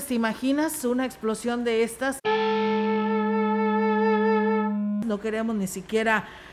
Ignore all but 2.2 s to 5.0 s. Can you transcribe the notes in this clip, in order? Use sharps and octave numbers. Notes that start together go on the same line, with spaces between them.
G#3 A4 G5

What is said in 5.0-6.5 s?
No queremos ni siquiera